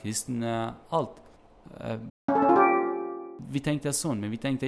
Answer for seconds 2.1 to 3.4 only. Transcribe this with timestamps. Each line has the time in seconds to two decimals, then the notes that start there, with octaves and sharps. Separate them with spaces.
2.28 C#4
2.35 A4
2.42 C#4
2.49 F4
2.56 G4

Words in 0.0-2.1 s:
kristne, alt. Eh,